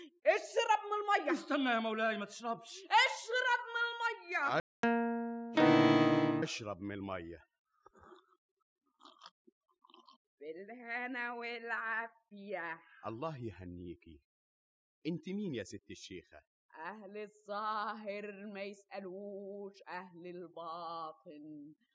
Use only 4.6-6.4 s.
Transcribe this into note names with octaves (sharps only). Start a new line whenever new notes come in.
A#3
A#2 D3 D#3 B3 D#4 E4